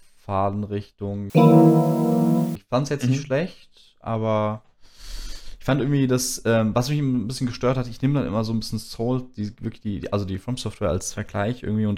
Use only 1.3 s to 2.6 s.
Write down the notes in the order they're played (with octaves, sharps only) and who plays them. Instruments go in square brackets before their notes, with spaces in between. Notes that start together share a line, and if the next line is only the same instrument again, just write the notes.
[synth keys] D#3 E3 F#3 A#3 E4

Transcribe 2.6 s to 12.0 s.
Ich fand es jetzt mhm. nicht schlecht, aber ich fand irgendwie das, ähm, was mich ein bisschen gestört hat, ich nehme dann immer so ein bisschen Soul, die wirklich die, also die From Software als Vergleich irgendwie und